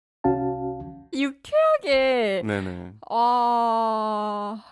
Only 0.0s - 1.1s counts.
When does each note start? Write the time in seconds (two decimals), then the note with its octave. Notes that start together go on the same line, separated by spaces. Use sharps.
0.24 C2 C#4 F#4 F5 A5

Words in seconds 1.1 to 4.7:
유쾌하게. 네네. 와,